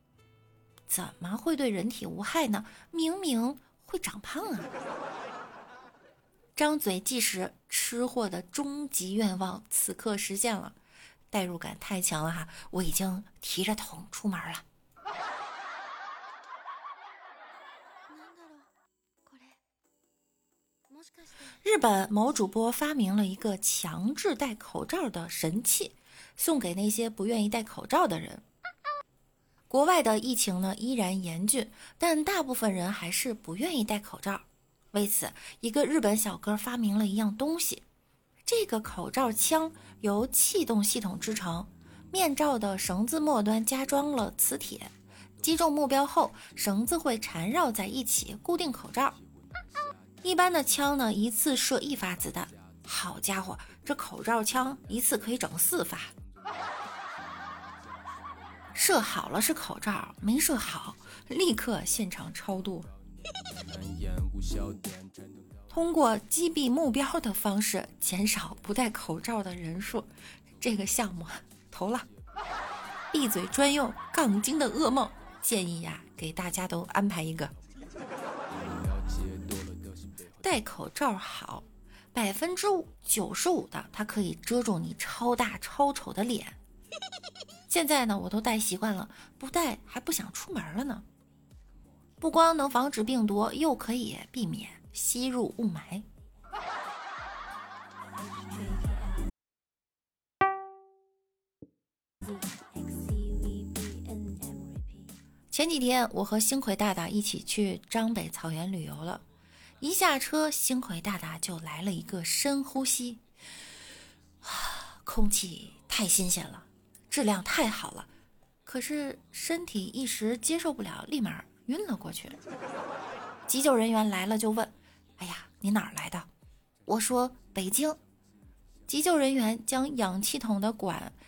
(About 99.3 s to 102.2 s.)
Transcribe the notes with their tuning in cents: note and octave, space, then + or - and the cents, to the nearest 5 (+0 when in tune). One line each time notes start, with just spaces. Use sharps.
G4 -25